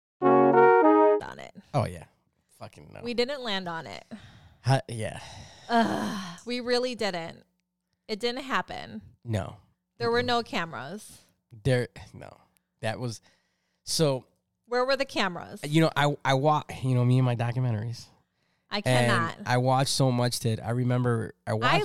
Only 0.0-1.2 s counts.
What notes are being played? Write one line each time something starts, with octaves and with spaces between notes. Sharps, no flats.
C#3 A#3 C#4 F#4
F#4 A#4
D#4 G#4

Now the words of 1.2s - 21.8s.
on it. Oh yeah, fucking no. We didn't land on it. Ha- yeah, We really didn't. It didn't happen. no. There were no cameras. There, no. That was so. Where were the cameras? You know, I I watch. You know, me and my documentaries. I And cannot. I watched so much that I remember. I watched.